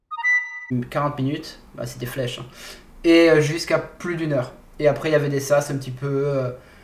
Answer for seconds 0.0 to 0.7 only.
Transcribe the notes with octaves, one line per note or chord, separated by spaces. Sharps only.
D#6
A#5
B6